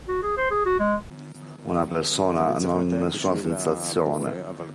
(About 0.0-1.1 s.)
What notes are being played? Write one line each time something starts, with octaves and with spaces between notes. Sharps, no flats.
F#4
G#4
C5
G#4
F#4
G#3